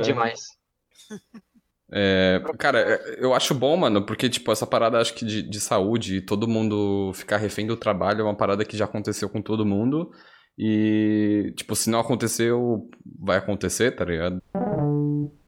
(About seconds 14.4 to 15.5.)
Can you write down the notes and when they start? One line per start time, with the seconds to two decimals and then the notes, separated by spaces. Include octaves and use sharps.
14.55 G3
14.61 B3
14.66 G#3
14.72 D#3
14.78 D3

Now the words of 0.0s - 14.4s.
demais. É, cara, é, eu acho bom, mano, porque, tipo, essa parada, acho que de, de saúde, e todo mundo ficar refém do trabalho é uma parada que já aconteceu com todo mundo. E, tipo, se não aconteceu, vai acontecer, tá ligado?